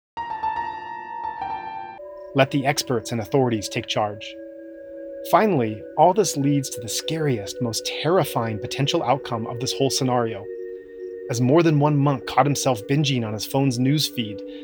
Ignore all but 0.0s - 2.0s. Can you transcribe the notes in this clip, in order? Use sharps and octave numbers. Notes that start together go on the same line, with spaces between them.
A#5
A5
A5
A#5
A5
G5
A5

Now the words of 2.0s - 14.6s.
let the experts and authorities take charge. Finally, all this leads to the scariest, most terrifying potential outcome of this whole scenario. As more than one monk caught himself binging on his phone's news feed